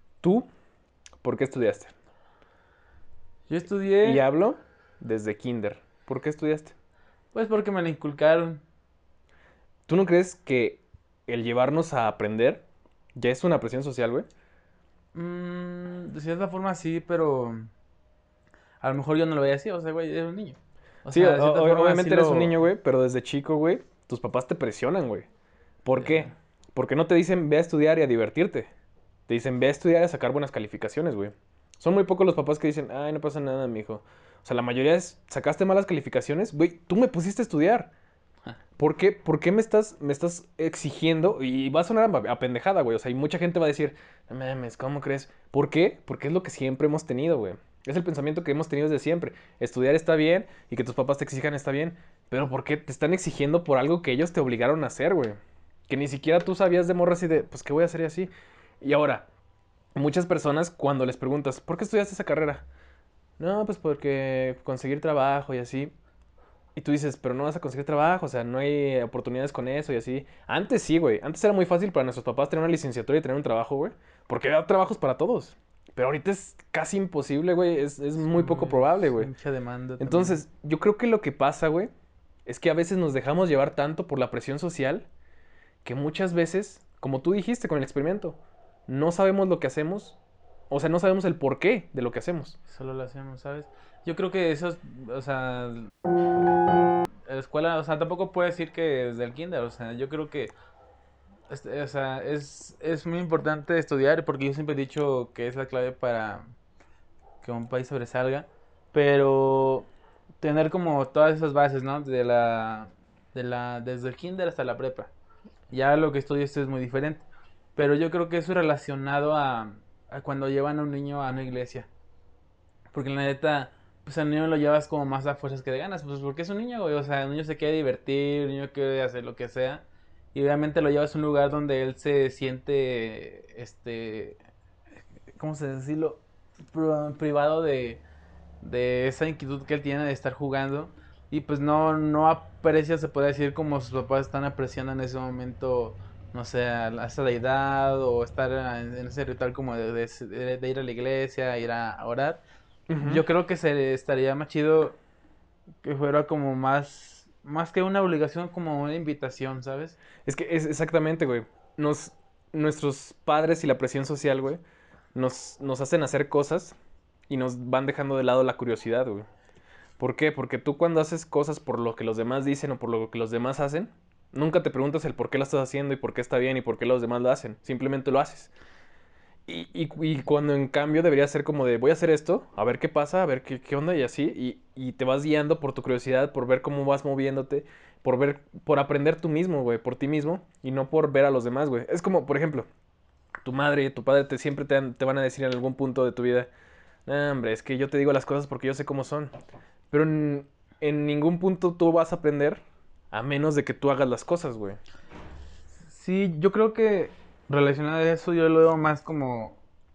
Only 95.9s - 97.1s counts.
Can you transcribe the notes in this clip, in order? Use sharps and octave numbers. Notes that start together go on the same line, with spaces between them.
F3 F#5
F#5
F3
F#5
G#5
F3 F#5